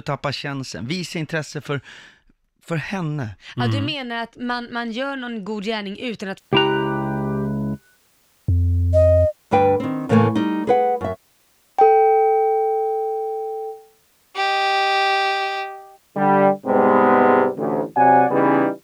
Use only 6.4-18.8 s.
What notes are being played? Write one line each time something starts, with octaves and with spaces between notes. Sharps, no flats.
C#2 E4 G4 A#5 F#6
F2
D#5
D2 G2 D4 B4 G5
D#3 C4
A2 C#3 E3 A3 A#3 G#5
G3 D#4
G#4 B4 F#5
F#2 E5
A4 G5
G4 D#5
D3 G3
G#2 C3 G3 G#3 B3
A1 D2
C3 F#3 D5 F#5 G#5
C#3 E3 G3 B3 C#4 D#4